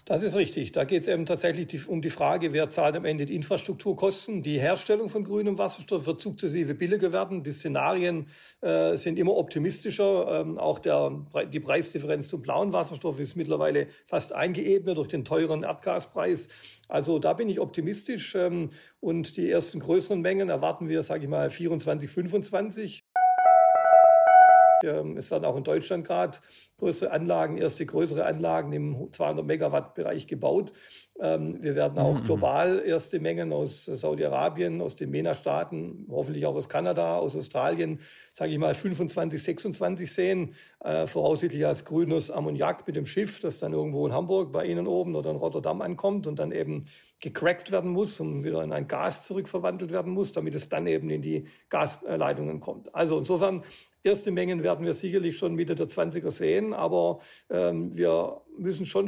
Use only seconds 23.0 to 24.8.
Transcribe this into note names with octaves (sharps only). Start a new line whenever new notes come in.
F#5
F#5
E5
E5
F#5
E5
E5
F#5
F#5
E5